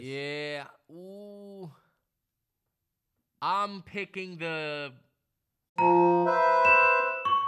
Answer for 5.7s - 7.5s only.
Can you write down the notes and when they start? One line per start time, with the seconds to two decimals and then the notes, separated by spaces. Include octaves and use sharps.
5.78 F3 A#5
6.26 B4 C5 E5
6.65 E7
7.25 C#6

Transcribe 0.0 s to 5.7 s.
Yeah. Ooh. I'm picking the.